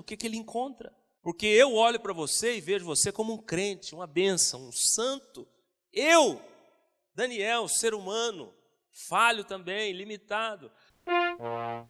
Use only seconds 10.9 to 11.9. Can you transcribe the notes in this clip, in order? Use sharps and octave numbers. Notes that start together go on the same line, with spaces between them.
F4
A#2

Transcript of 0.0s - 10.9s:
O que, que Ele encontra? Porque eu olho para você e vejo você como um crente, uma bênção, um santo. Eu, Daniel, ser humano, falho também, limitado.